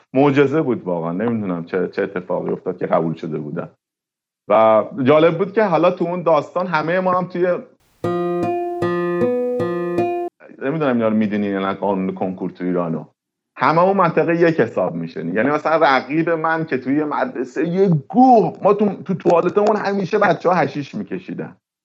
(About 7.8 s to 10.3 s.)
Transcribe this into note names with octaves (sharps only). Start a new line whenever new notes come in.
F3
F4
F3
B3
F3
F4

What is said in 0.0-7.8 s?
معجزه بود واقعا. نمی‌دونم چه چه اتفاقی افتاد که قبول شده بودن و جالب بود که حالا تو اون داستان همه ما هم توی